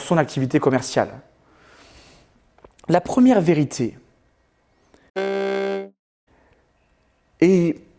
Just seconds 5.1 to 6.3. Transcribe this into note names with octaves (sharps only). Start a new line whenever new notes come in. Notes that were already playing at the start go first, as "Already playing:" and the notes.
G3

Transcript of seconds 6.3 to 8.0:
et